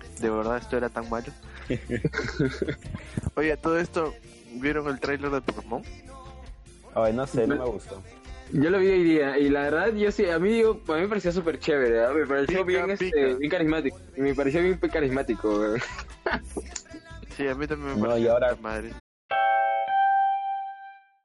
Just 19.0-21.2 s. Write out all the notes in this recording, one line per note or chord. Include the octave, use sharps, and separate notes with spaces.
C#5 E5 G5
G5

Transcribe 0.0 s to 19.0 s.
¿De verdad esto era tan malo? Oye, todo esto, ¿vieron el tráiler de Pokémon? Ay, no sé, no me gustó. yo lo vi hoy día y la verdad, yo sí, a mí, digo, a mí me pareció súper chévere, ¿verdad? me pareció Pica, bien, este, bien carismático, me pareció bien carismático. Sí, a mí también me No, pareció y ahora- madre.